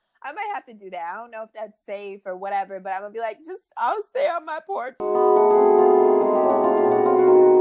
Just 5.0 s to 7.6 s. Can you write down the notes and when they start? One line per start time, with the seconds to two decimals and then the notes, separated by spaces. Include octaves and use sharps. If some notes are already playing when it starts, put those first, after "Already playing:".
Already playing: G#3 D#4 F#4
5.15 B3
5.36 A3 F#4
5.50 G#4
5.57 C4
5.78 B3 F4
6.00 D#3
6.21 G#3 F#4
6.35 G4
6.43 A2
6.49 F#4
6.64 C#4 F4
6.77 G4
6.84 B2
6.91 F#4
7.05 C4 F4
7.19 F#4
7.27 D#3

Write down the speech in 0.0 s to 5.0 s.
I might have to do that. I don't know if that's safe or whatever, but I'm gonna be like, just I'll stay on my porch.